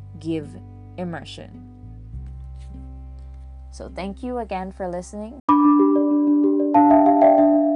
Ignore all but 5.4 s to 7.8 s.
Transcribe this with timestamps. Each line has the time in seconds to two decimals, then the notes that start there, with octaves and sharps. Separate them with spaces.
5.49 D4 B5 D6
5.65 D4
5.79 G4
5.96 D5
6.11 D4
6.27 D4
6.44 G4
6.59 D5
6.74 D4 F5 A5
6.90 D4 E5 G5
7.06 G4 F5
7.21 D5 E5 G5
7.38 D4 E5
7.54 D4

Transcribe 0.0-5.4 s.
give immersion. So, thank you again for listening.